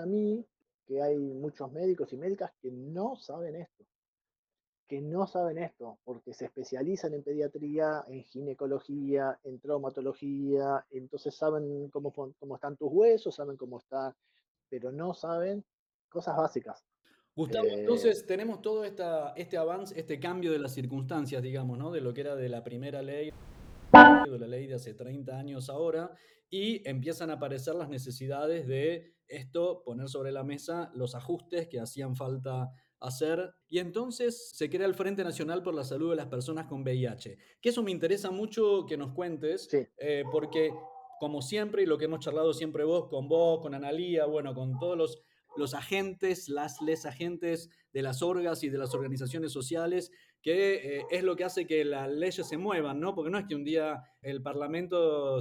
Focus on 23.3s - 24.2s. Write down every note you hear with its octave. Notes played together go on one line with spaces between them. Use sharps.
B3 D4